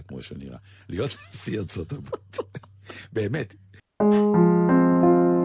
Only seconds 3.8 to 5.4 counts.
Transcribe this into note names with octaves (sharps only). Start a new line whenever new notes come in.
G#3
F3
C4
F4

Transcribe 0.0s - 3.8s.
כמו שהוא נראה, להיות נשיא ארצות הברית. באמת,